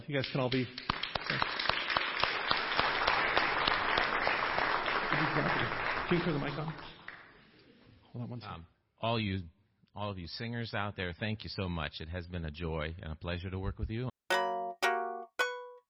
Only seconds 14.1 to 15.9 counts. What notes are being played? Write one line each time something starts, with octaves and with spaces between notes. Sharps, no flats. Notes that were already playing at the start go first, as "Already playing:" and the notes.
F#3 A#3 B5
A#3 F#4 G4
B4 C#6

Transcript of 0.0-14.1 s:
You guys can all be. Can you turn the mic on? Hold on one second. Um, all you, all of you singers out there, thank you so much. It has been a joy and a pleasure to work with you.